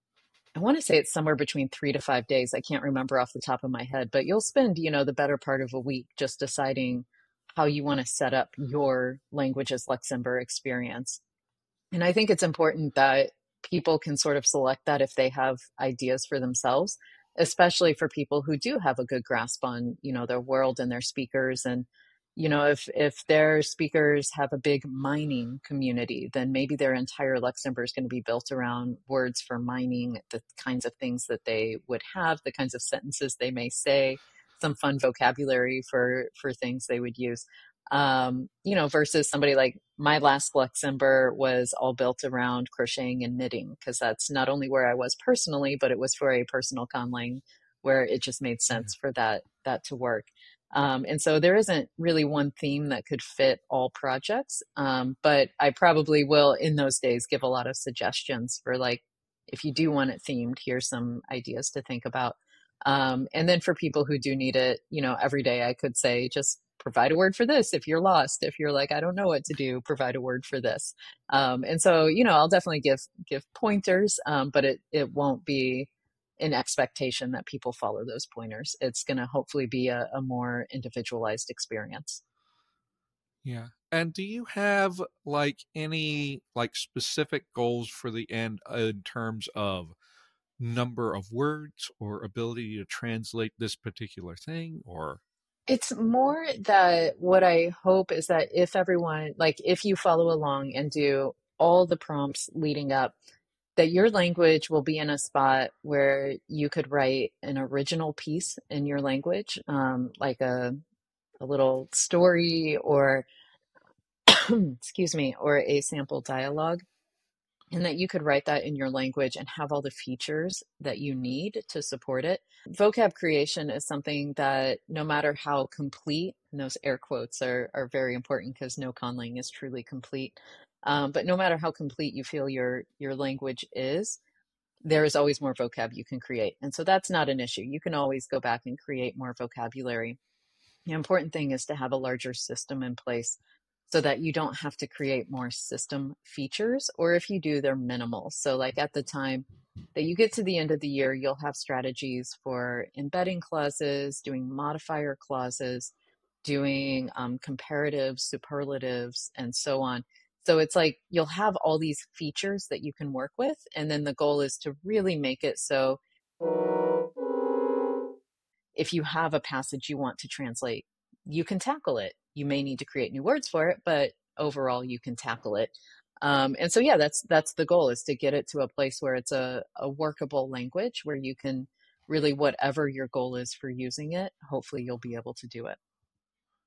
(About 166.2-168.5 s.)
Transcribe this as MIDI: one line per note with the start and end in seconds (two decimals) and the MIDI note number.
166.42 167.02 52
166.42 167.02 54
166.42 167.02 63
166.42 167.02 70
166.42 167.02 71
167.18 168.11 60
167.18 168.11 61
167.18 168.11 67
167.18 168.11 68
167.18 168.11 70
167.18 168.11 71